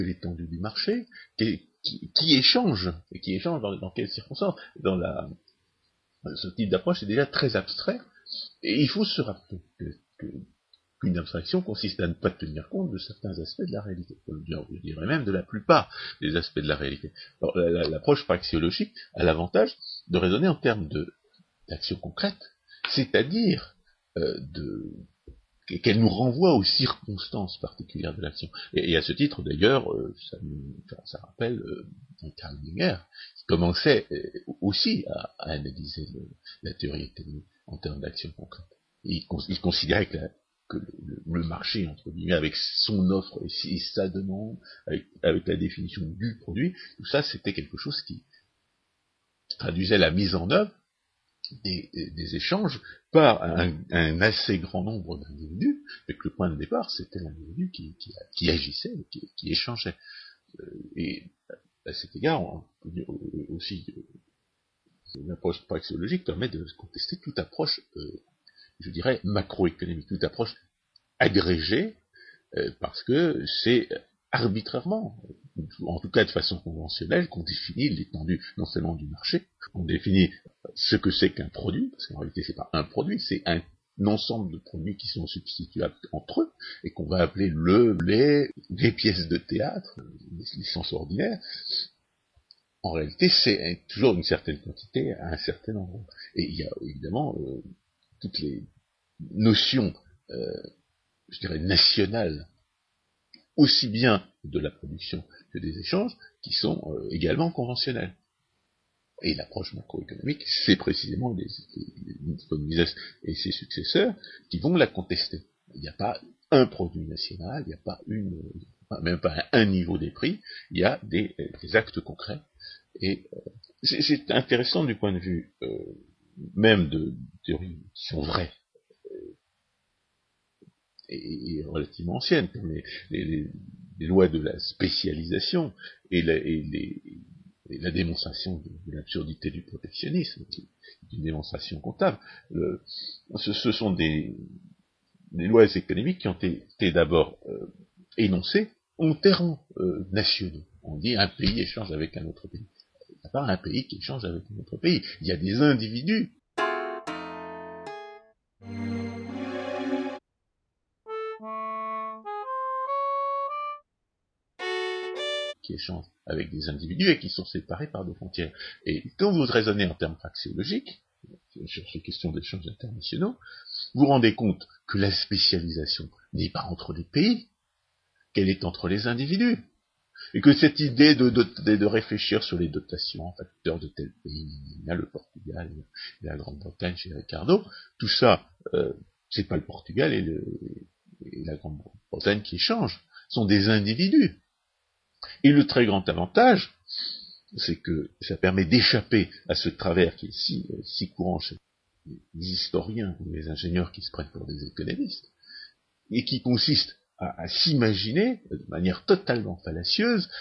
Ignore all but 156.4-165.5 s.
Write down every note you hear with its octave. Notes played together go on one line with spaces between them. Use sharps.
A3 C4 F4 F#4 G#4 E5
F2 A3 D#4
G#4
G2 A#3 C7
C4 C#4 F#4 D5 G#5
A4
A3
G#4
C5
C#5
D5
F#4 A4
D5